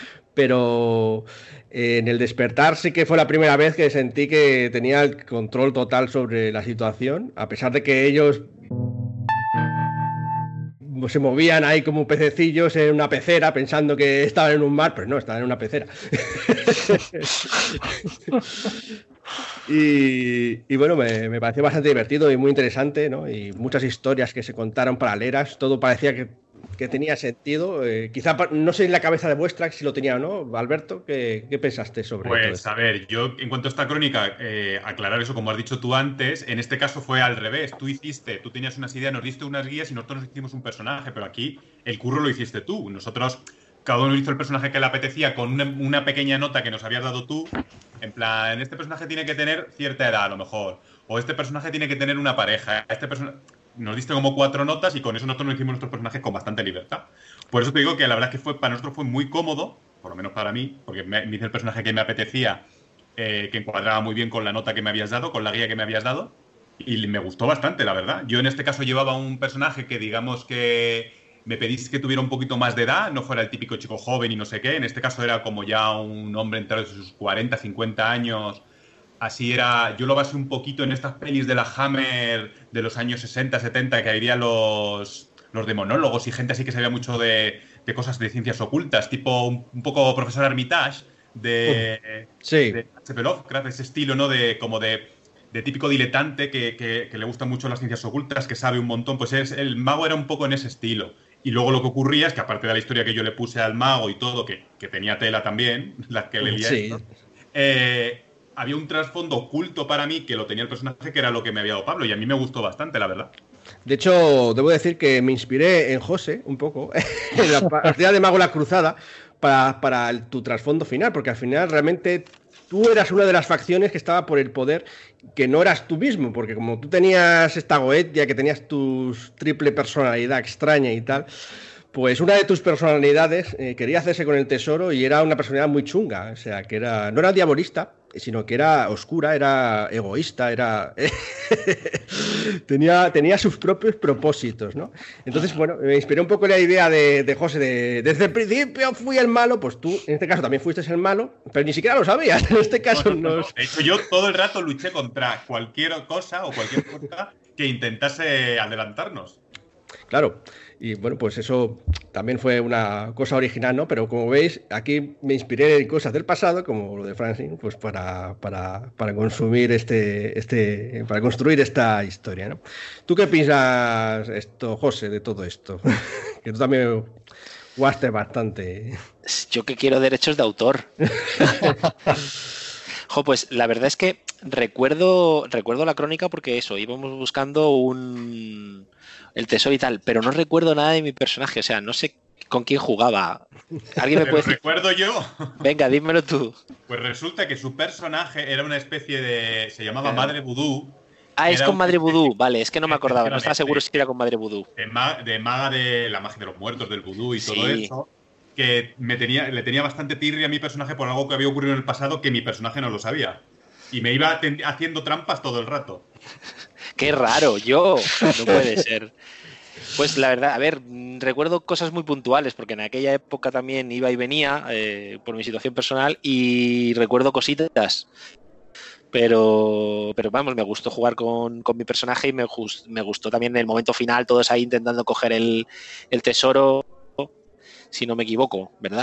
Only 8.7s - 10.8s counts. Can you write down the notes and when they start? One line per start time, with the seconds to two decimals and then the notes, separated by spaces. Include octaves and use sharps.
8.71 G#2 B2
9.29 A5
9.54 A#2 D#3 G6